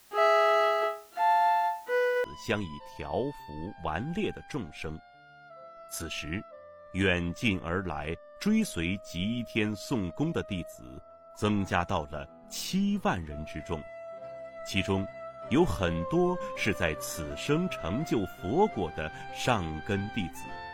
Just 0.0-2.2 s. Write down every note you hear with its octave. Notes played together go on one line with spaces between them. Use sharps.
G#4 E5
F5 A5
B4